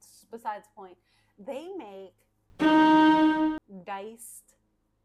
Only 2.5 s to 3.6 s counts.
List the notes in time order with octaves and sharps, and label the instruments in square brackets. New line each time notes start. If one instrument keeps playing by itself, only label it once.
[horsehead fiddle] D#4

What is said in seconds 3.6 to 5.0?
diced